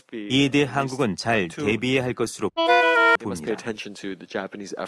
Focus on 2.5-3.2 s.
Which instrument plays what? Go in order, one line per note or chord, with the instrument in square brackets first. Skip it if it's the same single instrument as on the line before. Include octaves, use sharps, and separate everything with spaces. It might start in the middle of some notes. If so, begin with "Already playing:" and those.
[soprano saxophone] E4
[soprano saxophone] F4 [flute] B4
[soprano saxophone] E4
[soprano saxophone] E4 [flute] A#4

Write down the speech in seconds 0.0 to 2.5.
이에 대해 한국은 잘 대비해야 할 것으로